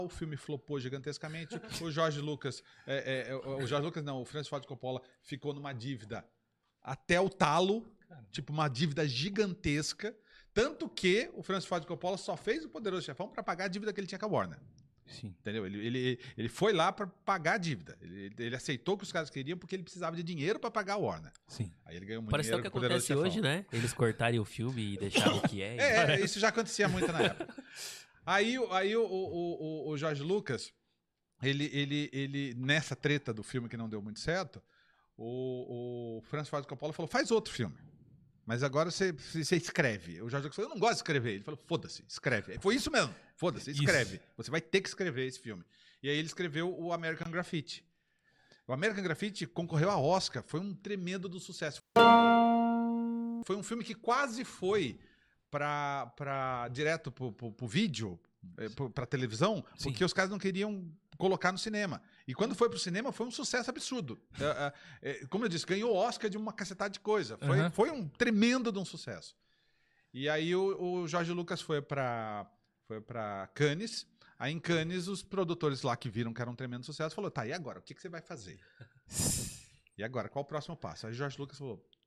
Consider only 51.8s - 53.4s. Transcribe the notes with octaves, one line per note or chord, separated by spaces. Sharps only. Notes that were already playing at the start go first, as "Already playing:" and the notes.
A#3 F5